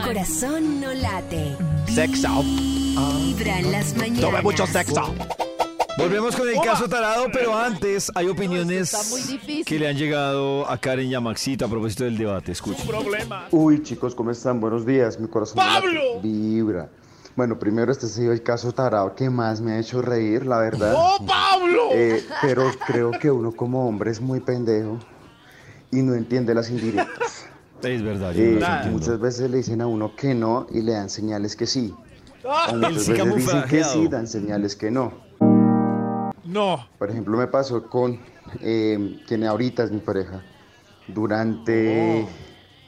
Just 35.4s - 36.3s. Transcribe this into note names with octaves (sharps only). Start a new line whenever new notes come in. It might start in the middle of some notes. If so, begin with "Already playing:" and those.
Already playing: A#2 G3 A#3 D#4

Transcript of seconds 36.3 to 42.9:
No. Por ejemplo, me pasó con eh, quien ahorita es mi pareja. Durante